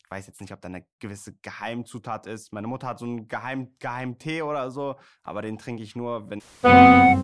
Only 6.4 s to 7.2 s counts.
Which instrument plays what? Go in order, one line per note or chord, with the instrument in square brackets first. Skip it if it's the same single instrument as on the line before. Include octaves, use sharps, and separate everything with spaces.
[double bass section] F#1 G2 C4 [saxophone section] B3 [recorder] F#5